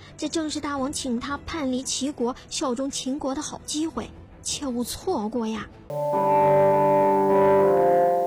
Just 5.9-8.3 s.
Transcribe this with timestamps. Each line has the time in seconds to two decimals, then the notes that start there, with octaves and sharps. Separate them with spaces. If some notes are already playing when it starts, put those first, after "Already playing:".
Already playing: D3
6.13 G3 D4 A4
6.41 D3
6.71 G3 D4 A4
7.01 D3
7.29 G3 D4 A4
7.58 F3